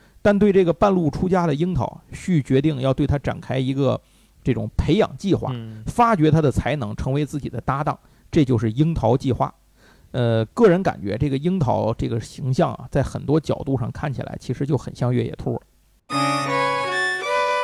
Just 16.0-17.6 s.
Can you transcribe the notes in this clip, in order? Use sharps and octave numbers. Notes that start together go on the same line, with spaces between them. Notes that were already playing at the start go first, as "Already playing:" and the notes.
C#3 C#4 D4 D#6 A#6
B4 C#5 G#5
F#4 A6
B4 D5 D6